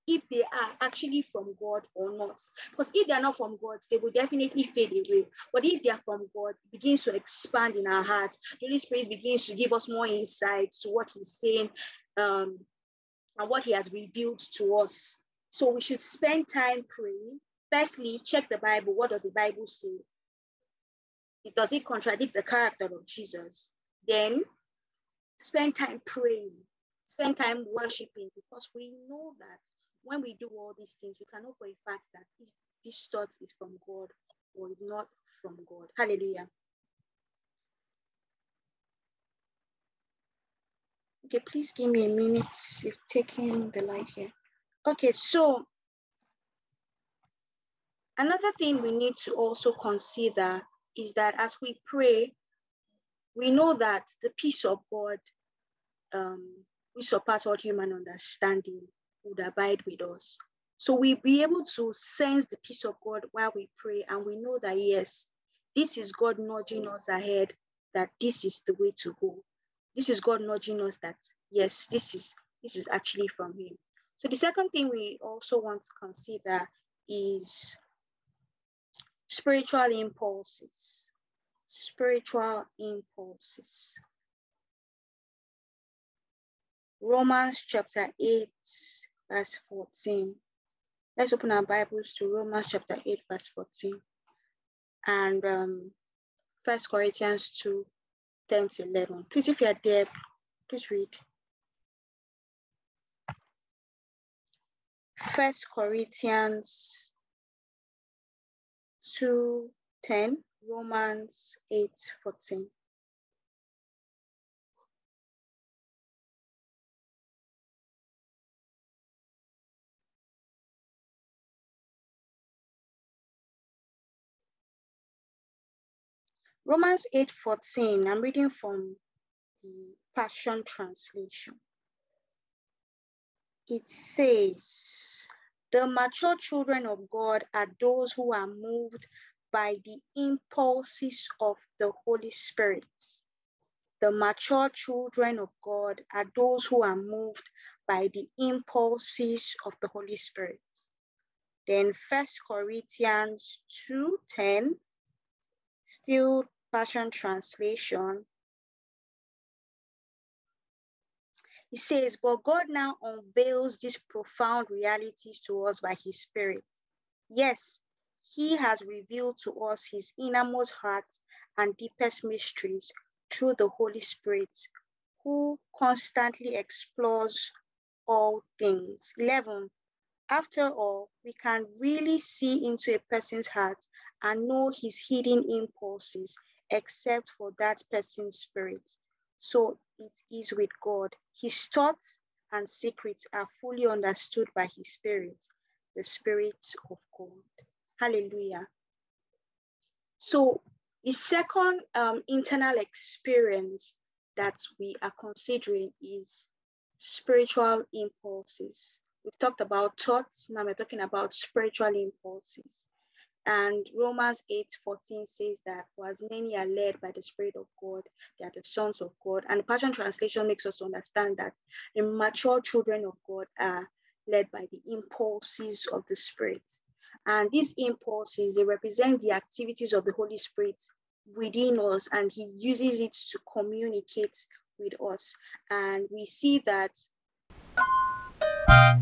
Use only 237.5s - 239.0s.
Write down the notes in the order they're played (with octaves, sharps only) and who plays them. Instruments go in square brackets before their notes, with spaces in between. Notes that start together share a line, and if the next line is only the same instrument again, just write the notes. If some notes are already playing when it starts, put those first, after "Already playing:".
[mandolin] C6 F6 F#6
D5 D#5 G6
[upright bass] B2 [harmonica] D#5 F5 G5 [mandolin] C6 F6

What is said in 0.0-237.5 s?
if they are actually from God or not. Because if they are not from God, they will definitely fade away. But if they are from God, it begins to expand in our heart. The Holy Spirit begins to give us more insight to what He's saying. Um, and what he has revealed to us. So we should spend time praying. Firstly, check the Bible. What does the Bible say? It does it contradict the character of Jesus? Then spend time praying, spend time worshiping, because we know that when we do all these things, we can know for a fact that this, this thought is from God or is not from God. Hallelujah. Okay, please give me a minute. You're taking the light here. Okay, so another thing we need to also consider is that as we pray, we know that the peace of God, um, which surpasses all human understanding, would abide with us. So we be able to sense the peace of God while we pray, and we know that yes, this is God nudging us ahead, that this is the way to go. This is God nudging us that yes, this is this is actually from Him. So the second thing we also want to consider is spiritual impulses. Spiritual impulses. Romans chapter 8, verse 14. Let's open our Bibles to Romans chapter 8, verse 14. And um, 1 Corinthians 2, 10 to 11. Please, if you are there, please read. First Corinthians 2 10, Romans 8 14. Romans 8:14, I'm reading from the Passion Translation. It says, The mature children of God are those who are moved by the impulses of the Holy Spirit. The mature children of God are those who are moved by the impulses of the Holy Spirit. Then First Corinthians 2:10, still Passion Translation. He says, But God now unveils these profound realities to us by His Spirit. Yes, He has revealed to us His innermost heart and deepest mysteries through the Holy Spirit, who constantly explores all things. 11. After all, we can really see into a person's heart and know his hidden impulses except for that person's spirit. So it is with God. His thoughts and secrets are fully understood by his spirit, the spirit of God. Hallelujah. So the second um, internal experience that we are considering is spiritual impulses. We've talked about thoughts, now we're talking about spiritual impulses. And Romans 8 14 says that for as many are led by the Spirit of God, they are the sons of God. And the Passion Translation makes us understand that the mature children of God are led by the impulses of the Spirit. And these impulses, they represent the activities of the Holy Spirit within us, and He uses it to communicate with us. And we see that